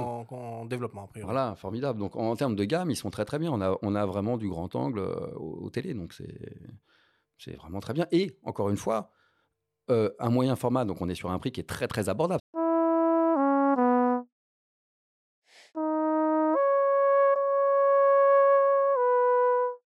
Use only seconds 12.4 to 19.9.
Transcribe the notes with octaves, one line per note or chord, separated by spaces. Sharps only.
E4
C#4
B3
D#4
C#5
C#5
B4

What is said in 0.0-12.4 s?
En, développement, après. Voilà, formidable. Donc en, termes de gamme, ils sont très très bien. On a, on a vraiment du grand angle au, au télé, donc c'est vraiment très bien. Et encore une fois, euh, un moyen format, donc on est sur un prix qui est très très abordable